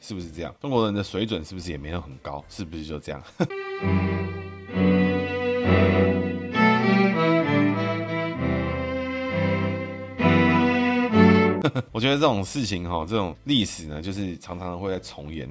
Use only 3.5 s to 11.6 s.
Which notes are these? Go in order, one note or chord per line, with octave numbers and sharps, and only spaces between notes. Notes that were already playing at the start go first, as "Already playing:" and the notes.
Already playing: G4
F#2 E3 G3
F#2 D3 F#3 B3 B4
F#2 E3 G3
B2 F#3 A3 A4
G3 G4
E3 E4
A2 D3 G3 D4
E3 E4
E3 E4
E2 C3 E3 G3 C4 C5
G2 E3 G3
F#2 E3 G3 B3 B4
G2 F#3 A3 A4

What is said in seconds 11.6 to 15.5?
我觉得这种事情哈，这种历史呢，就是常常会在重演。